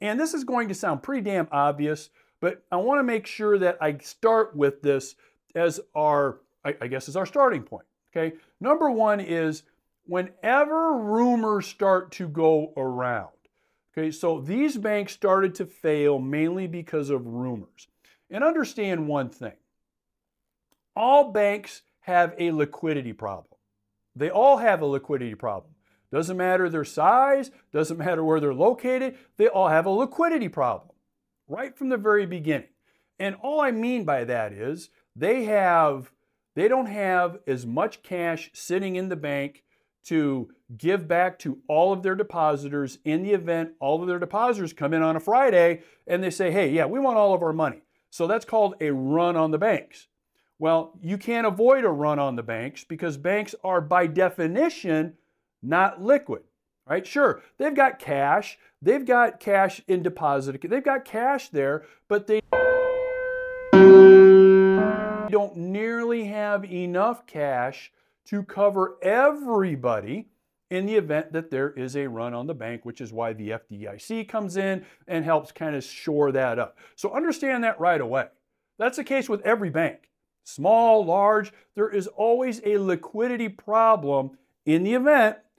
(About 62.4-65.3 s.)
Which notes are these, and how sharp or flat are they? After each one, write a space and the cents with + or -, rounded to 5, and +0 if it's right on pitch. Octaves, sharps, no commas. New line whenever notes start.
C5 -45
G3 -45
G#3 +35